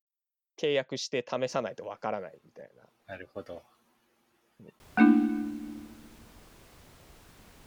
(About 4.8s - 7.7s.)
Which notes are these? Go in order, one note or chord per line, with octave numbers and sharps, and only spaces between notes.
A3 A#3 D4 E4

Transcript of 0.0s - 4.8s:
契約して試さないとわからないみたいな。なるほど。